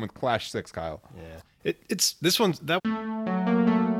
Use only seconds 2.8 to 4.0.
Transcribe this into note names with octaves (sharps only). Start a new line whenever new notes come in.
A3
F#3
A#3
A3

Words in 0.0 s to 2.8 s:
with Clash Six, Kyle. Yeah, it, it's this one's that